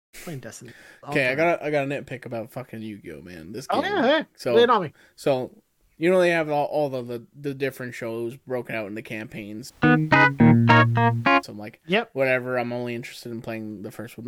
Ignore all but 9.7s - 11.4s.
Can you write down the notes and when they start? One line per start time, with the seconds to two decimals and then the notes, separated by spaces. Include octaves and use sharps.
9.83 D#3 B3
10.12 C#3 D#4 G#4 B4
10.40 A#2 D#3
10.69 A#3 D#4 A#4 C#5
10.97 A#3
11.26 C#4 F4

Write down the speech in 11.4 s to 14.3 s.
So I'm like, Yep. whatever. I'm only interested in playing the first one.